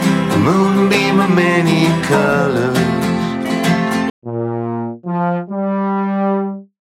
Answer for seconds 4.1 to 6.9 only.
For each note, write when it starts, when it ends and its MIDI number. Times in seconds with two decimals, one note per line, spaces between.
4.26 4.92 46
5.05 5.41 53
5.50 6.58 55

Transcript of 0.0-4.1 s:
a moonbeam of many colors.